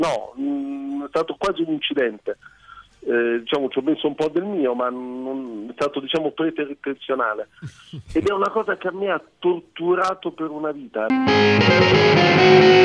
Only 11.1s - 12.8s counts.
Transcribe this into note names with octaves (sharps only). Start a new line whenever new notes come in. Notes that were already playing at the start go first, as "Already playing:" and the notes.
Already playing: C4
G#2 G#4
F#3 A#4
C5
A#4
D#3 G#4
F4
C4
F#4
F#4